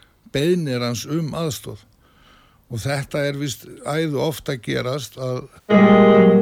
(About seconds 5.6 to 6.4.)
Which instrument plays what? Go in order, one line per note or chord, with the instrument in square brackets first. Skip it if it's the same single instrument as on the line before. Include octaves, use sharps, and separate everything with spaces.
[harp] A#2 G3 [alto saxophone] G#3
[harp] F#3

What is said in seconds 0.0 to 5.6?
beðnir hans um aðstóð og þetta er vist æðu ofta gerast að